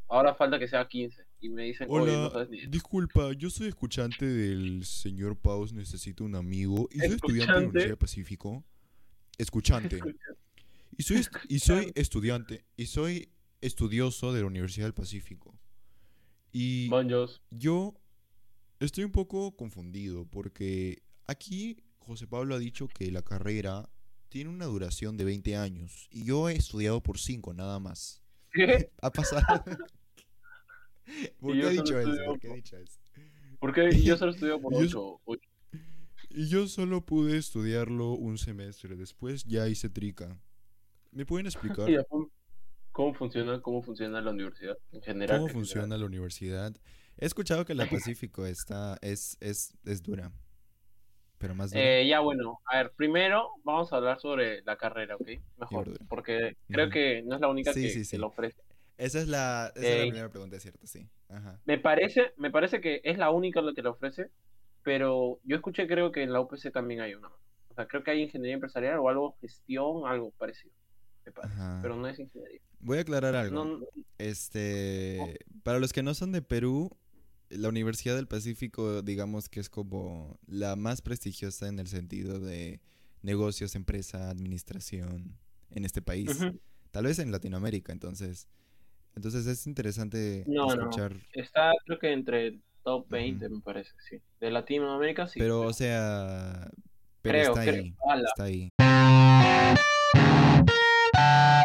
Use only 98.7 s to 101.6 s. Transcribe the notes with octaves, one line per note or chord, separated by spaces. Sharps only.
C3
C4 F#4
D5
D#2 C#3
A#4
F#5 A5